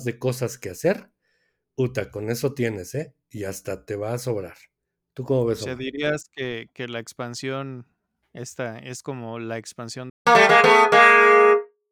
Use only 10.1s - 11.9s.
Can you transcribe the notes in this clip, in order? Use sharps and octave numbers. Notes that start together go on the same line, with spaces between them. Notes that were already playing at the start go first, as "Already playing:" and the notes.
A#3
G3 A3
G#3 A#3
A3 B3
G#3 A#3